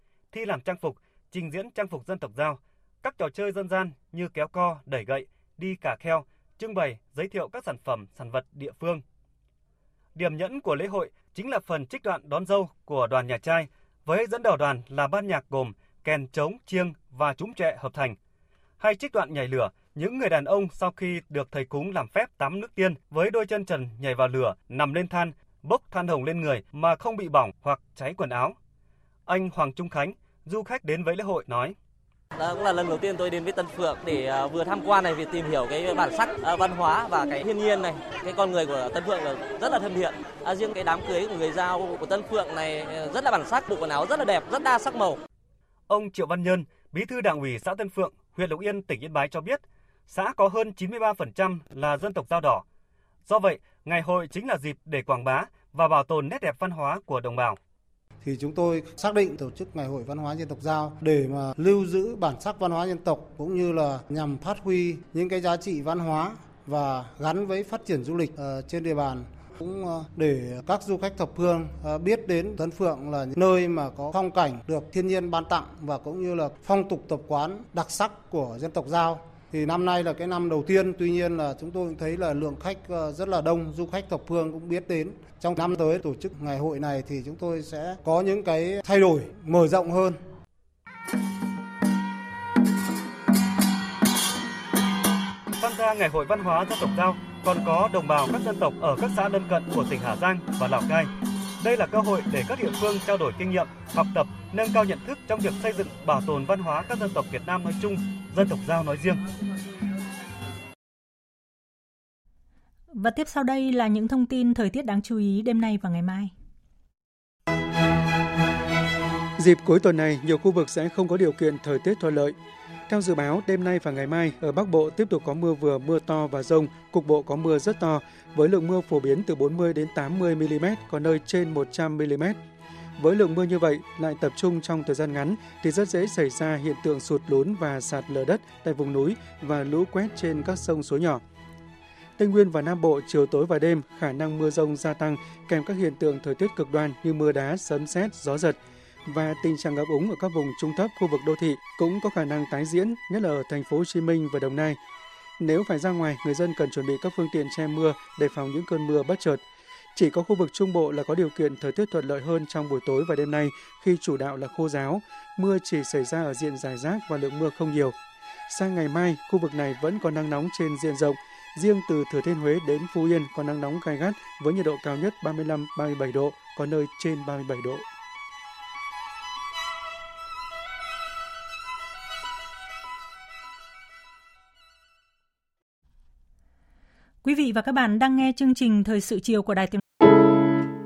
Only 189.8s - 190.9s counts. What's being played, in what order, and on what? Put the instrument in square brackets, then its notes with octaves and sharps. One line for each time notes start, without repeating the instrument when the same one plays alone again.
[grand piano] C#3 G#3 E4 A4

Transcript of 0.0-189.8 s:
thi làm trang phục, trình diễn trang phục dân tộc Giao, các trò chơi dân gian như kéo co, đẩy gậy, đi cả kheo, trưng bày, giới thiệu các sản phẩm, sản vật địa phương. Điểm nhẫn của lễ hội chính là phần trích đoạn đón dâu của đoàn nhà trai với dẫn đầu đoàn là ban nhạc gồm kèn trống, chiêng và trúng trệ hợp thành. Hay trích đoạn nhảy lửa, những người đàn ông sau khi được thầy cúng làm phép tắm nước tiên với đôi chân trần nhảy vào lửa, nằm lên than, bốc than hồng lên người mà không bị bỏng hoặc cháy quần áo. Anh Hoàng Trung Khánh, du khách đến với lễ hội nói. Đó cũng là lần đầu tiên tôi đến với Tân Phượng để à, vừa tham quan này, vừa tìm hiểu cái bản sắc à, văn hóa và cái thiên nhiên này. Cái con người của Tân Phượng là rất là thân thiện. À, riêng cái đám cưới của người Giao của Tân Phượng này à, rất là bản sắc, bộ quần áo rất là đẹp, rất đa sắc màu. Ông Triệu Văn Nhân, Bí thư Đảng ủy xã Tân Phượng, huyện Lục Yên, tỉnh Yên Bái cho biết, xã có hơn 93% là dân tộc Dao đỏ. Do vậy, ngày hội chính là dịp để quảng bá và bảo tồn nét đẹp văn hóa của đồng bào thì chúng tôi xác định tổ chức ngày hội văn hóa dân tộc giao để mà lưu giữ bản sắc văn hóa dân tộc cũng như là nhằm phát huy những cái giá trị văn hóa và gắn với phát triển du lịch ờ, trên địa bàn. Cũng ờ, để các du khách thập phương ờ, biết đến tấn Phượng là nơi mà có phong cảnh được thiên nhiên ban tặng và cũng như là phong tục tập quán đặc sắc của dân tộc Giao. Thì năm nay là cái năm đầu tiên, tuy nhiên là chúng tôi cũng thấy là lượng khách ờ, rất là đông, du khách thập phương cũng biết đến. Trong năm tới tổ chức ngày hội này thì chúng tôi sẽ có những cái thay đổi mở rộng hơn. Tham gia ngày hội văn hóa dân tộc Giao còn có đồng bào các dân tộc ở các xã lân cận của tỉnh Hà Giang và Lào Cai. Đây là cơ hội để các địa phương trao đổi kinh nghiệm, học tập, nâng cao nhận thức trong việc xây dựng bảo tồn văn hóa các dân tộc Việt Nam nói chung, dân tộc Giao nói riêng. Và tiếp sau đây là những thông tin thời tiết đáng chú ý đêm nay và ngày mai. Dịp cuối tuần này, nhiều khu vực sẽ không có điều kiện thời tiết thuận lợi. Theo dự báo, đêm nay và ngày mai ở Bắc Bộ tiếp tục có mưa vừa, mưa to và rông, cục bộ có mưa rất to, với lượng mưa phổ biến từ 40 đến 80 mm, có nơi trên 100 mm. Với lượng mưa như vậy lại tập trung trong thời gian ngắn thì rất dễ xảy ra hiện tượng sụt lún và sạt lở đất tại vùng núi và lũ quét trên các sông suối nhỏ. Tây Nguyên và Nam Bộ chiều tối và đêm khả năng mưa rông gia tăng kèm các hiện tượng thời tiết cực đoan như mưa đá, sấm sét, gió giật và tình trạng ngập úng ở các vùng trung thấp khu vực đô thị cũng có khả năng tái diễn, nhất là ở thành phố Hồ Chí Minh và Đồng Nai. Nếu phải ra ngoài, người dân cần chuẩn bị các phương tiện che mưa để phòng những cơn mưa bất chợt. Chỉ có khu vực Trung Bộ là có điều kiện thời tiết thuận lợi hơn trong buổi tối và đêm nay khi chủ đạo là khô giáo, mưa chỉ xảy ra ở diện dài rác và lượng mưa không nhiều. Sang ngày mai, khu vực này vẫn có nắng nóng trên diện rộng, riêng từ Thừa Thiên Huế đến Phú Yên có nắng nóng gai gắt với nhiệt độ cao nhất 35-37 độ, có nơi trên 37 độ. Quý vị và các bạn đang nghe chương trình Thời sự chiều của Đài Tiếng